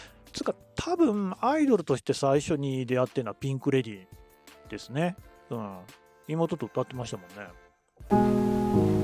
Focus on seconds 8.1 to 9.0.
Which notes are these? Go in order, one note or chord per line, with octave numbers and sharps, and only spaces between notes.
B2 G#3 G#5
G#2 D#3 F#3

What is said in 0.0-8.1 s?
つか多分アイドルとして最初に出会ってるのはピンク・レディーですね。うん。妹と歌ってましたもんね。